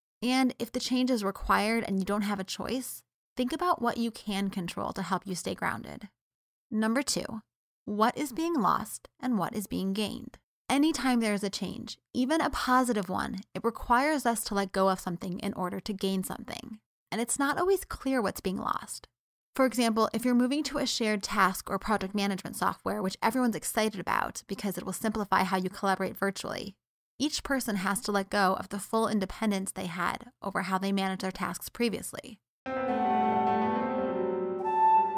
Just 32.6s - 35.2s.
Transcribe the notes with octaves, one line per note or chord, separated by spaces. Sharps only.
C4
B3
A3 F#5
G3
A3
A3
G3
A3
B3
C4
G3
F#3
G5
A5
G3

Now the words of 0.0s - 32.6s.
And if the change is required and you don't have a choice, think about what you can control to help you stay grounded. Number two, what is being lost and what is being gained? Anytime there is a change, even a positive one, it requires us to let go of something in order to gain something. And it's not always clear what's being lost. For example, if you're moving to a shared task or project management software, which everyone's excited about because it will simplify how you collaborate virtually, each person has to let go of the full independence they had over how they managed their tasks previously.